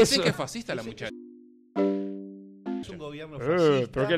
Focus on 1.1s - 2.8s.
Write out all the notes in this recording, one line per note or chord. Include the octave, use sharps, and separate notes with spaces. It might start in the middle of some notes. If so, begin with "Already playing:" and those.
Already playing: B3 D4 F4
G3 D4 G4 B4 D5
G#3 C4 F4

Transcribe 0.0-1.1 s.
dicen que es fascista la que muchacha.